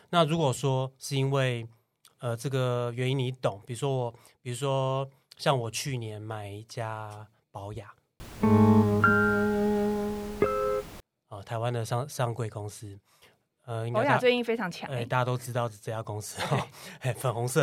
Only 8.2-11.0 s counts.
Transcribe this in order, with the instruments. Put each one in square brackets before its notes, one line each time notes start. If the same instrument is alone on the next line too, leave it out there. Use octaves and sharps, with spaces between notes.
[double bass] G#2 G#3 [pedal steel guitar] A3
[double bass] G#3 [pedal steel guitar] F6 G6
[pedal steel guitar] G#4 C5 E6